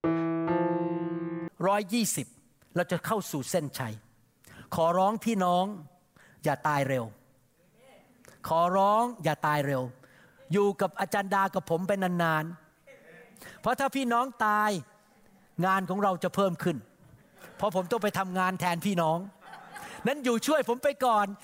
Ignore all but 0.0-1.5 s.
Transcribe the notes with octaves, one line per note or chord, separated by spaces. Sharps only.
E3
F3